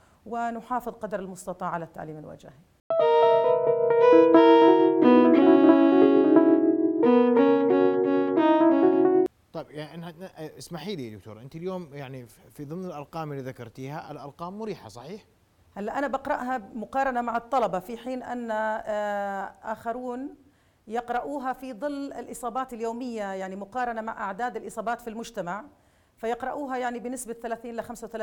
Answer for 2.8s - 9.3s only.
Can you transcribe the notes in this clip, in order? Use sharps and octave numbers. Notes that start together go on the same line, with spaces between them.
E5
A#4 D#5
E5
B4
A#4
A#4
B4
E4
E4 A#4
E4
F#4
B3 D#4
E4
C#4
F#4
E4
D#4
E4
F#4
G#4
D#4
E4
B3 A#4
C#4 A#4
C#4 F#4
C#4
D#4 E4
E4
C#4
F#4
F#4